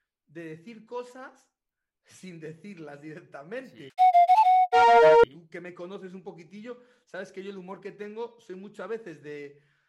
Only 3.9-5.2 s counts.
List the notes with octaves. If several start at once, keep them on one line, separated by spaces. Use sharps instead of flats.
F#5
F5
F#5
A5
F#5
A#4 F#5
F5
D#5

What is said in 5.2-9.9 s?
Sí. Tú que me conoces un poquitillo, sabes que yo el humor que tengo soy muchas veces de